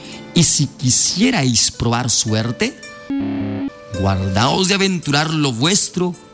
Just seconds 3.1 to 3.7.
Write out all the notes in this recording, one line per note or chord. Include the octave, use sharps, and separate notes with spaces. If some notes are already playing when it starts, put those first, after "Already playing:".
Already playing: C#4
G#2
G#2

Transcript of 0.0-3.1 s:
Y si quisierais probar suerte,